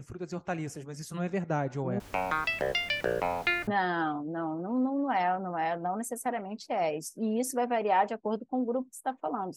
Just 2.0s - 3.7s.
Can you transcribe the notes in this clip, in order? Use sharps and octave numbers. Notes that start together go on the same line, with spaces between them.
F#2
D#3
E5
C2
F5
D5
A#1
F2
F4